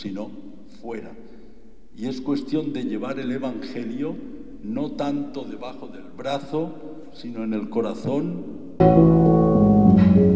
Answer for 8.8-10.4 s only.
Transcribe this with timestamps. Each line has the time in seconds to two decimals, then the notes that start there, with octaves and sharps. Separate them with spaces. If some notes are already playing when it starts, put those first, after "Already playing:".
Already playing: A1 F#4
8.96 E3
9.25 A3
9.55 G#2
9.85 F#2
10.15 G#3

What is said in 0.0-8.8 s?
sino fuera. Y es cuestión de llevar el Evangelio no tanto debajo del brazo, sino en el corazón